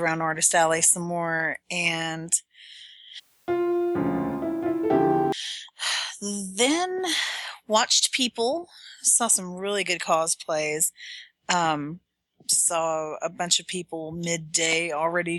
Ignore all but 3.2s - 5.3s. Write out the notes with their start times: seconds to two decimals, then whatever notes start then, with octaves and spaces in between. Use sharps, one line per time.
3.48 F4
3.95 E1 D2 C#3 F3
4.42 E4
4.62 F4
4.66 E4
4.83 A4
4.90 E2 D3 F3 E4 G4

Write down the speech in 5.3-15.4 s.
then watched people saw some really good cosplays um saw a bunch of people midday already